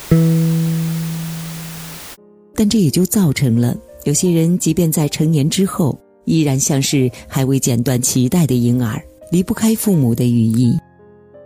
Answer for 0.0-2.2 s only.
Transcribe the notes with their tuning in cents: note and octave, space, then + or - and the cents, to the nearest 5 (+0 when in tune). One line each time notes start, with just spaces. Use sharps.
E3 -15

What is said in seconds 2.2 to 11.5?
但这也就造成了。有些人即便在成年之后，依然像是还未剪断脐带的婴儿，离不开父母的羽翼。